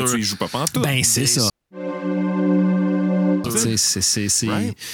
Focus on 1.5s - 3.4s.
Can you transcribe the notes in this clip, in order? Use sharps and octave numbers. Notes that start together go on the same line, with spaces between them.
F#3 D4 C5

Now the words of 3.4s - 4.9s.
tu C'est, c'est, c'est- Right.